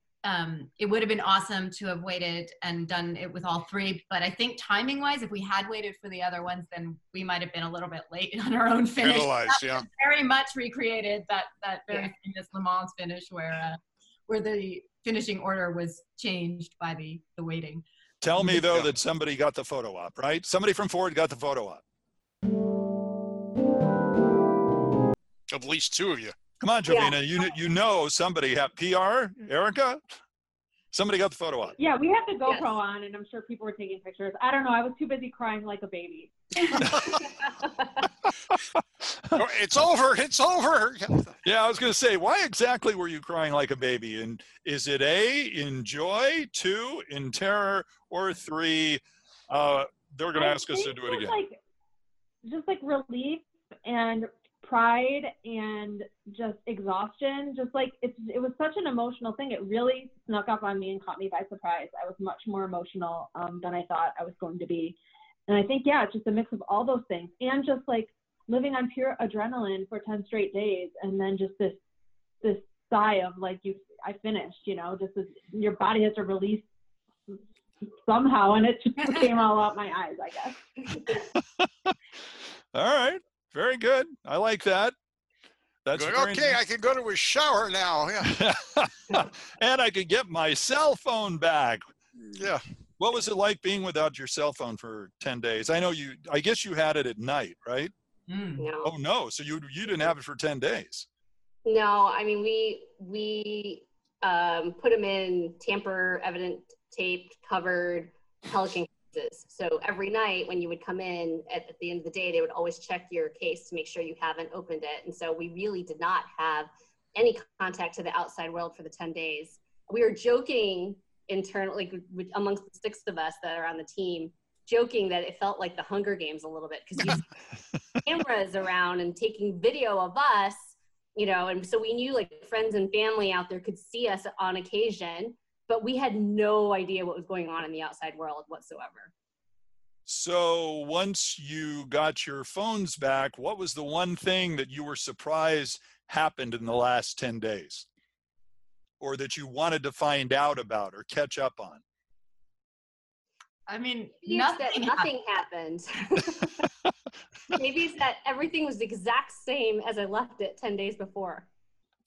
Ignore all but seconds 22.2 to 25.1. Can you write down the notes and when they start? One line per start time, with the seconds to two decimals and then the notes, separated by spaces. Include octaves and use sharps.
22.43 G3 A3
23.55 A#3 C4 D4
23.81 D#3 G3 B4
24.14 A3 A#3 E4 G4
24.68 C3 D#4
24.92 B2 G#3 C4 G#4